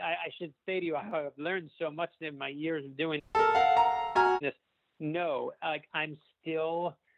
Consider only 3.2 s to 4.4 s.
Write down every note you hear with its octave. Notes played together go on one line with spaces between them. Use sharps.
A4 A#4
F5 F#5
A#5
F#4 G#5 A#5 F6